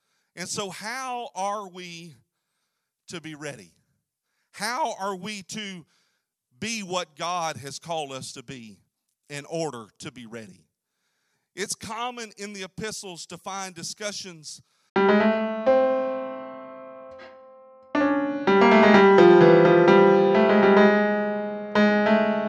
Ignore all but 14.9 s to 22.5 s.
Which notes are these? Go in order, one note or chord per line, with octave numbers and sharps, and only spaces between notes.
G3
G#3
A3
C4
D4
C#4
G3
A#3
A3
G#3
G3
F3
E3
F3
G3
A3
G#3
G3
G#3
G#3
A3